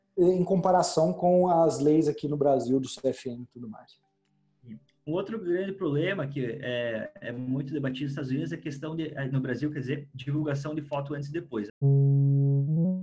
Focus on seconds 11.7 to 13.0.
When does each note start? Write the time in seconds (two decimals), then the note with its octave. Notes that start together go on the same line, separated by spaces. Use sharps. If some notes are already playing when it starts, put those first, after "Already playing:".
11.81 C#3
12.67 D#3
12.76 E3
12.84 F#3